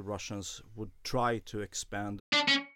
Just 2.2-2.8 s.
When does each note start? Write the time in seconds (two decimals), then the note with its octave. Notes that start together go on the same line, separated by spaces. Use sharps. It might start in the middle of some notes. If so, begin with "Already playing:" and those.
2.33 D4
2.48 C#4